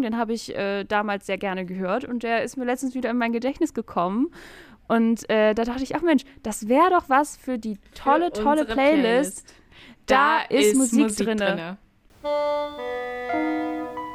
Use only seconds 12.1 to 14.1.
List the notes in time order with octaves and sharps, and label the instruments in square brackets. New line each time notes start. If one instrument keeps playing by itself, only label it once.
[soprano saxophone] D4
B3
[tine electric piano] D#4 F5
B5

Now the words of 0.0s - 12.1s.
Den habe ich äh, damals sehr gerne gehört und der ist mir letztens wieder in mein Gedächtnis gekommen. Und äh, da dachte ich, ach Mensch, das wäre doch was für die tolle, für tolle Playlist. Playlist. Da, da, ist, Musik, Musik drin. Drinne.